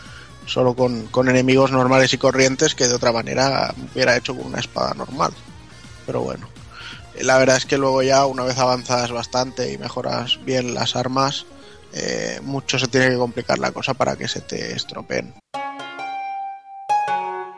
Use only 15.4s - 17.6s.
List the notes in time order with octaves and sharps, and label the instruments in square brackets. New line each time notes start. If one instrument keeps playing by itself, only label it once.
[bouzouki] C#4
F4
G5
G#5
F#3